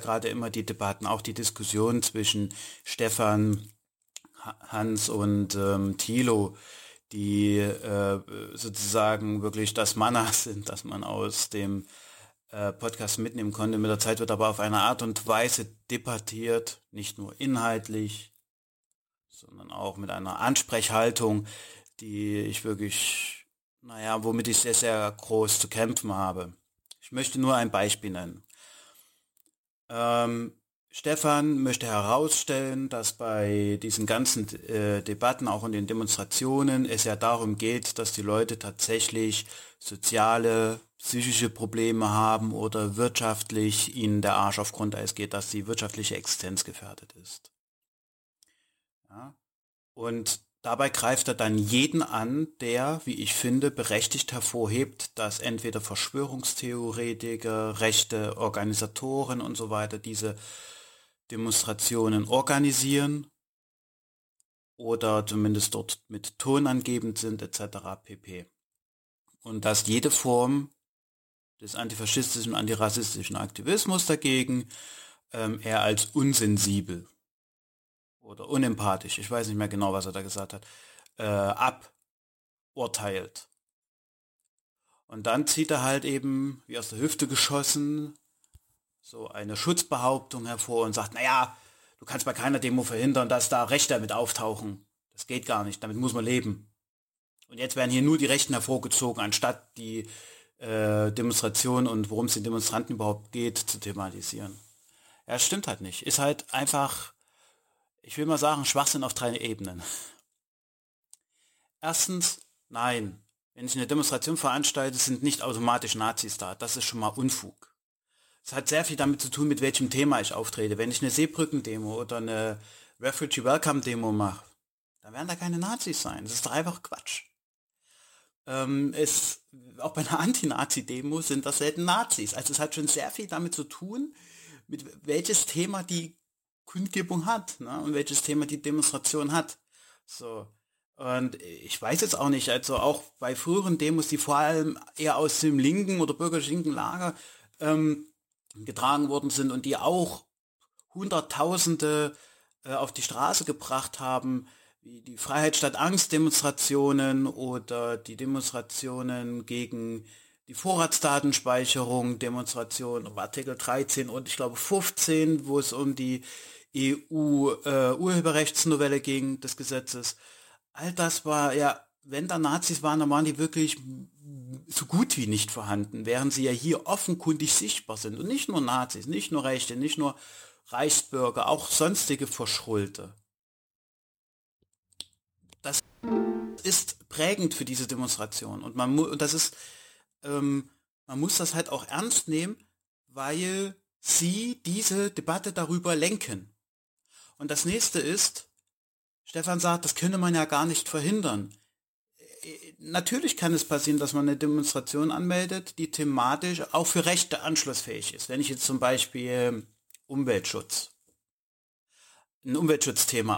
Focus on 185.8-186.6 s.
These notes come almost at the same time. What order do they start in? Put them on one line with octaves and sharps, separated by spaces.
A#3 A3 G4 F4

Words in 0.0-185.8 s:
gerade immer die Debatten, auch die Diskussion zwischen Stefan, Hans und ähm, Thilo, die äh, sozusagen wirklich das Manna sind, das man aus dem äh, Podcast mitnehmen konnte. Mit der Zeit wird aber auf eine Art und Weise debattiert, nicht nur inhaltlich, sondern auch mit einer Ansprechhaltung, die ich wirklich, naja, womit ich sehr, sehr groß zu kämpfen habe. Ich möchte nur ein Beispiel nennen. Ähm, Stefan möchte herausstellen, dass bei diesen ganzen äh, Debatten, auch in den Demonstrationen, es ja darum geht, dass die Leute tatsächlich soziale, psychische Probleme haben oder wirtschaftlich ihnen der Arsch auf Grundeis geht, dass die wirtschaftliche Existenz gefährdet ist. Ja? Und Dabei greift er dann jeden an, der, wie ich finde, berechtigt hervorhebt, dass entweder Verschwörungstheoretiker, rechte Organisatoren und so weiter diese Demonstrationen organisieren oder zumindest dort mit Ton angebend sind etc. pp. Und dass jede Form des antifaschistischen, antirassistischen Aktivismus dagegen ähm, er als unsensibel oder unempathisch, ich weiß nicht mehr genau, was er da gesagt hat, äh, aburteilt. Und dann zieht er halt eben, wie aus der Hüfte geschossen, so eine Schutzbehauptung hervor und sagt, naja, du kannst bei keiner Demo verhindern, dass da Rechte mit auftauchen. Das geht gar nicht, damit muss man leben. Und jetzt werden hier nur die Rechten hervorgezogen, anstatt die äh, Demonstration und worum es den Demonstranten überhaupt geht, zu thematisieren. Ja, stimmt halt nicht. Ist halt einfach ich will mal sagen, Schwachsinn auf drei Ebenen. Erstens, nein. Wenn ich eine Demonstration veranstalte, sind nicht automatisch Nazis da. Das ist schon mal Unfug. Es hat sehr viel damit zu tun, mit welchem Thema ich auftrete. Wenn ich eine Seebrücken-Demo oder eine Refugee Welcome-Demo mache, dann werden da keine Nazis sein. Das ist doch einfach Quatsch. Ähm, es, auch bei einer Anti-Nazi-Demo sind das selten Nazis. Also es hat schon sehr viel damit zu tun, mit welches Thema die Kundgebung hat ne? und welches Thema die Demonstration hat. So. Und ich weiß jetzt auch nicht, also auch bei früheren Demos, die vor allem eher aus dem linken oder bürgerlichen Lager ähm, getragen worden sind und die auch Hunderttausende äh, auf die Straße gebracht haben, wie die Freiheit statt Angst Demonstrationen oder die Demonstrationen gegen die Vorratsdatenspeicherung, Demonstration um Artikel 13 und ich glaube 15, wo es um die EU-Urheberrechtsnovelle äh, ging des Gesetzes. All das war ja, wenn da Nazis waren, dann waren die wirklich so gut wie nicht vorhanden, während sie ja hier offenkundig sichtbar sind. Und nicht nur Nazis, nicht nur Rechte, nicht nur Reichsbürger, auch sonstige Verschrullte. Das